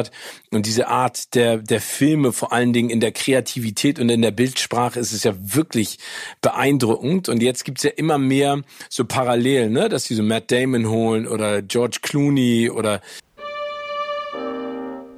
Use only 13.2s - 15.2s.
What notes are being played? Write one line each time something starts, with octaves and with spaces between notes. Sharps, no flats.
D5
D#2 C4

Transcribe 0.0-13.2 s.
hat und diese Art der der Filme, vor allen Dingen in der Kreativität und in der Bildsprache, ist es ja wirklich beeindruckend. Und jetzt gibt's ja immer mehr so Parallelen, ne? Dass sie so Matt Damon holen oder George Clooney oder